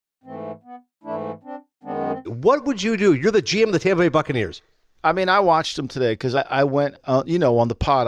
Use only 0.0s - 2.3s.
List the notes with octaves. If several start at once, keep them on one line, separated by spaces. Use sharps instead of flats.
G#2 E3 A3 C4
B3
G#2 E3 A3 D4 E4
C4 D4
F#2 D#3 G#3 B3 C4 D4
C4